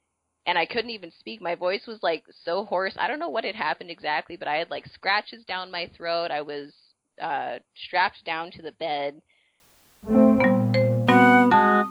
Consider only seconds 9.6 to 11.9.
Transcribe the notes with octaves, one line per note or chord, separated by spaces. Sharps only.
A3 C4
A#2 G3 B3
C5
G3 B3 C4 F#4 F#5
G#3 F#4 A5 D#6